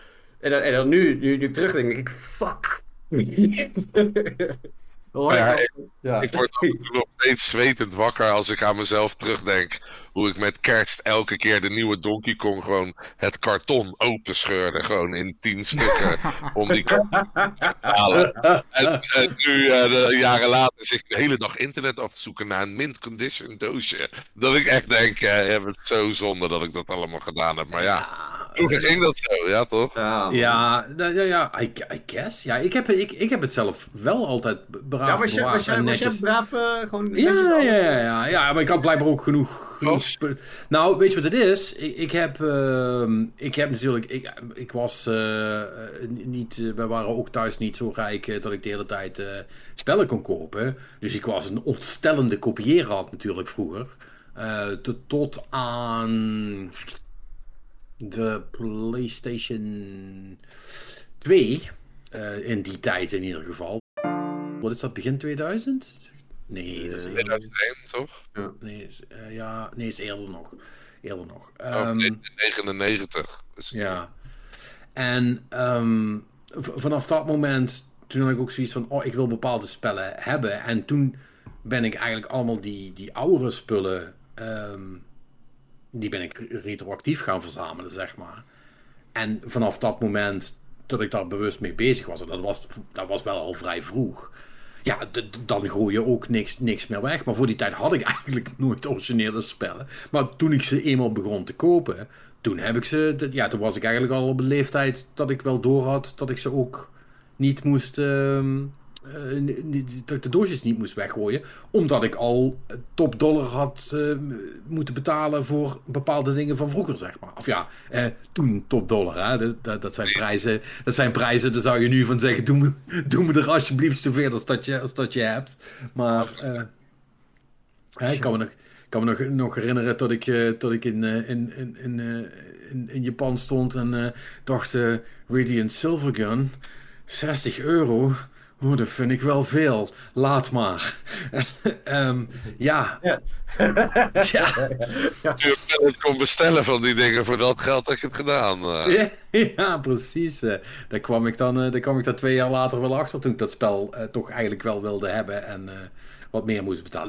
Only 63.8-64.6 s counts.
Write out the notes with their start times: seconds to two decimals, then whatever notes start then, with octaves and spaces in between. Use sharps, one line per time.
63.97 D5
64.04 D3 F3 D4 F5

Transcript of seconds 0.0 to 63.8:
En dan, en dan nu, nu, nu ik terugdenk, denk ik, fuck. Hoor Ja, ik, ja. Ik word nog steeds zwetend wakker als ik aan mezelf terugdenk. Hoe ik met kerst elke keer de nieuwe Donkey Kong gewoon het karton openscheurde. Gewoon in tien stukken. om die te halen. En, en nu, uh, jaren later, zit ik de hele dag internet af te zoeken naar een mint condition doosje. Dat ik echt denk, uh, het is zo zonde dat ik dat allemaal gedaan heb. Maar ja, vroeger ging dat zo, ja toch? Ja, ja, ja, ja I, I guess. Ja, ik heb, ik, ik heb het zelf wel altijd braaf ja, was je, was je, was je braaf uh, gewoon ja, ja, ja, ja, maar ik had blijkbaar ook genoeg. Nou, weet je wat het is? Ik, ik heb, uh, ik heb natuurlijk. Ik, ik was uh, niet. wij waren ook thuis niet zo rijk dat ik de hele tijd spellen kon kopen. Dus ik was een ontstellende kopieerhad had natuurlijk vroeger. Tot, tot aan de PlayStation 2. in die tijd in ieder geval.